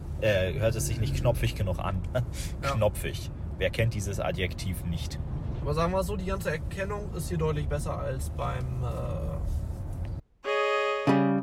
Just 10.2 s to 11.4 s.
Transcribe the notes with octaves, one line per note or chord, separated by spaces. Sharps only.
G#4 C#5 D#5
C#3 G3